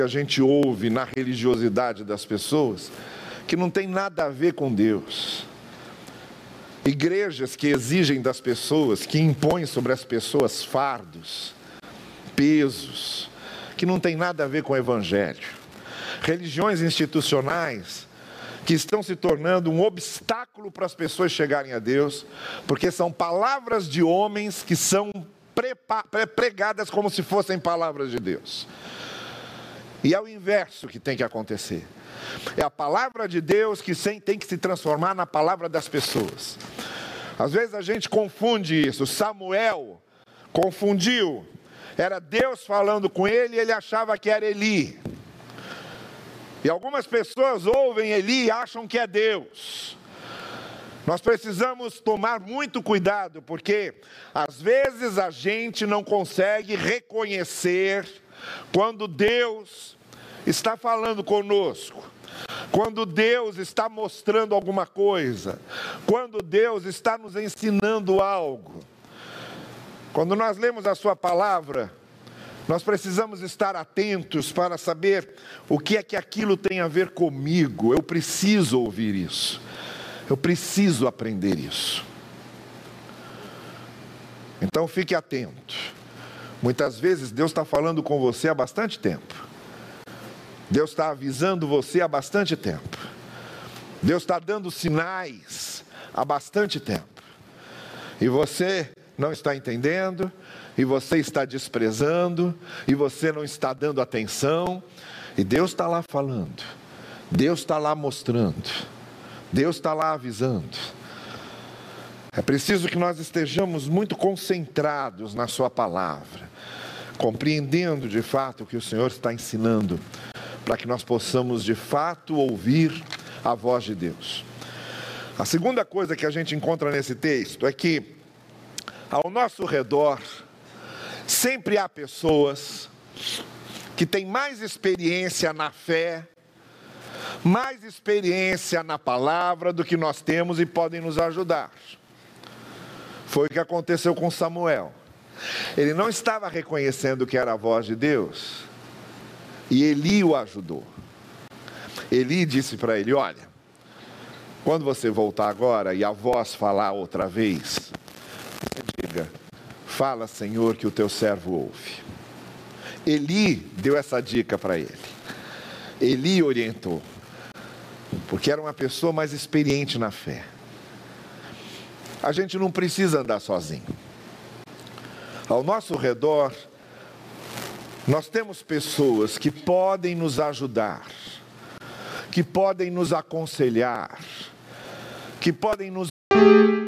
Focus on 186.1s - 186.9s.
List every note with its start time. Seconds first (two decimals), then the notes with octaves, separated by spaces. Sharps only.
186.31 G4
186.35 A3
186.38 G#4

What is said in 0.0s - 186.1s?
a gente ouve na religiosidade das pessoas que não tem nada a ver com Deus. Igrejas que exigem das pessoas, que impõem sobre as pessoas fardos, pesos, que não tem nada a ver com o Evangelho. Religiões institucionais que estão se tornando um obstáculo para as pessoas chegarem a Deus, porque são palavras de homens que são pregadas como se fossem palavras de Deus. E é o inverso que tem que acontecer. É a palavra de Deus que tem que se transformar na palavra das pessoas. Às vezes a gente confunde isso. Samuel confundiu. Era Deus falando com ele e ele achava que era Eli. E algumas pessoas ouvem Eli e acham que é Deus. Nós precisamos tomar muito cuidado, porque às vezes a gente não consegue reconhecer quando Deus está falando conosco, quando Deus está mostrando alguma coisa, quando Deus está nos ensinando algo. Quando nós lemos a Sua palavra, nós precisamos estar atentos para saber o que é que aquilo tem a ver comigo. Eu preciso ouvir isso. Eu preciso aprender isso. Então fique atento. Muitas vezes Deus está falando com você há bastante tempo. Deus está avisando você há bastante tempo. Deus está dando sinais há bastante tempo. E você não está entendendo, e você está desprezando, e você não está dando atenção, e Deus está lá falando, Deus está lá mostrando, Deus está lá avisando. É preciso que nós estejamos muito concentrados na Sua palavra, compreendendo de fato o que o Senhor está ensinando, para que nós possamos de fato ouvir a voz de Deus. A segunda coisa que a gente encontra nesse texto é que, ao nosso redor, sempre há pessoas que têm mais experiência na fé, mais experiência na palavra do que nós temos e podem nos ajudar. Foi o que aconteceu com Samuel. Ele não estava reconhecendo que era a voz de Deus, e Eli o ajudou. Eli disse para ele: Olha, quando você voltar agora e a voz falar outra vez, diga: Fala, Senhor, que o teu servo ouve. Eli deu essa dica para ele. Eli orientou, porque era uma pessoa mais experiente na fé. A gente não precisa andar sozinho. Ao nosso redor, Nós temos pessoas que podem nos ajudar, que podem nos aconselhar, que podem nos